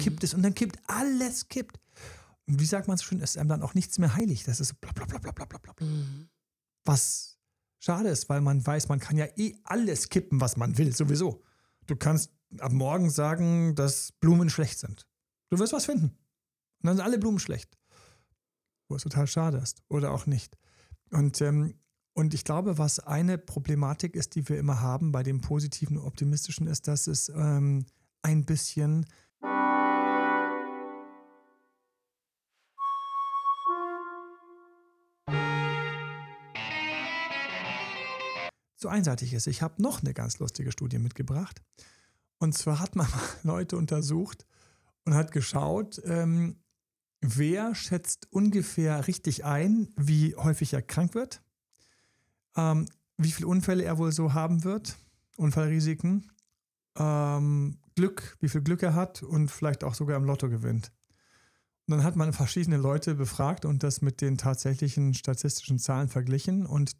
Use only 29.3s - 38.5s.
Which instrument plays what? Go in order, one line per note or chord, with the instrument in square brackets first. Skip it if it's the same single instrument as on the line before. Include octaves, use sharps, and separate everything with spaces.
[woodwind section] G3 C4 D4 F#4 B4
[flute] C#6
F4
[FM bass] D3 [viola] G#4 A#4
[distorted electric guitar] A2
D#4
C3
E4
C#4
F#2
B2
G4
C5
C5
F2